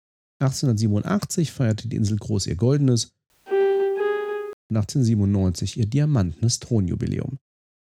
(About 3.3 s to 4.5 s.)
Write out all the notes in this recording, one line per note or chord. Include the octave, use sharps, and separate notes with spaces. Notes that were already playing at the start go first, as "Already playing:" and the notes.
G4
G#4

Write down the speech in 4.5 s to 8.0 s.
und 1897 ihr diamantenes Thronjubiläum.